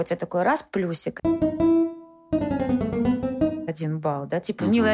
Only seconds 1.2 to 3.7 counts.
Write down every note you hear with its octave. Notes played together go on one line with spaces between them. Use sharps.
E4
D#4
E4
D#4
D4
C#4
C4
B3
A3
A#3
B3
C4
D#4